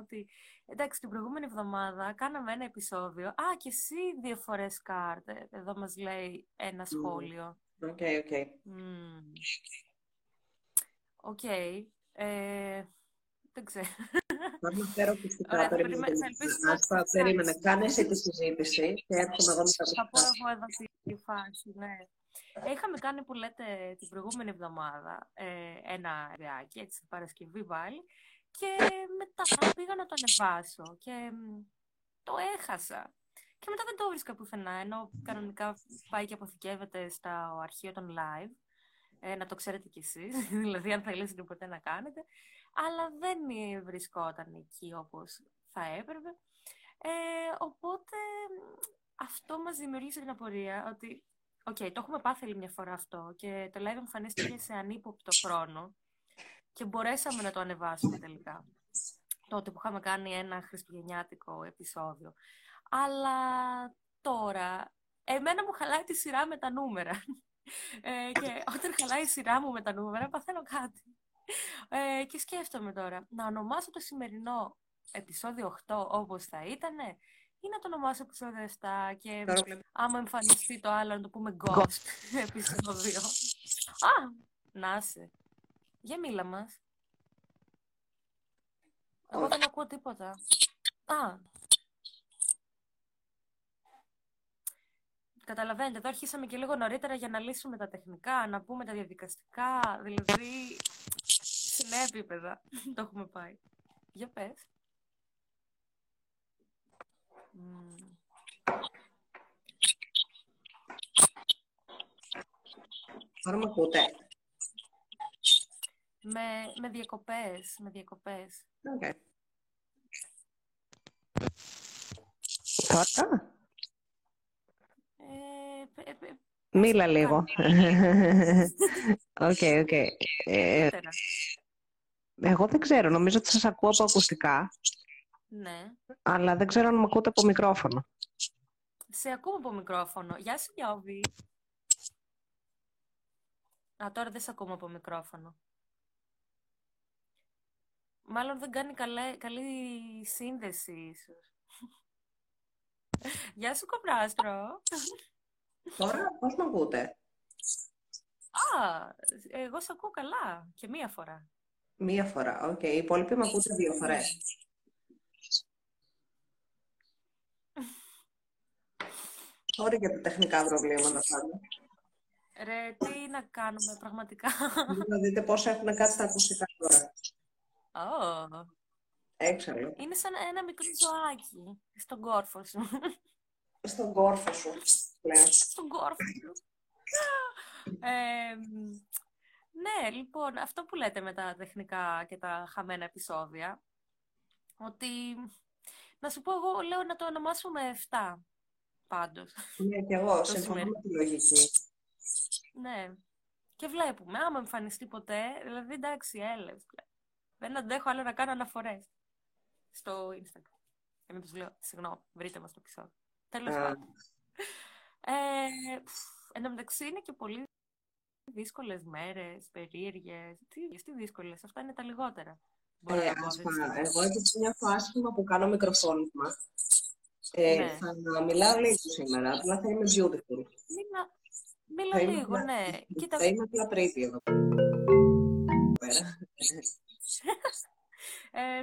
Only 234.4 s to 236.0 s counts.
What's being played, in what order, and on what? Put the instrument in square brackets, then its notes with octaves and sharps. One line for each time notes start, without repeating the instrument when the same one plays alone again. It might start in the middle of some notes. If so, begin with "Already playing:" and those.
[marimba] C3 E3 A#3 F4 A4 [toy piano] A#4 D5
[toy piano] A#4
C5
A#4
[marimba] F2 D3 A3 [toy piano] G4
[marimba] E3 G3 A#3 [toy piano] E4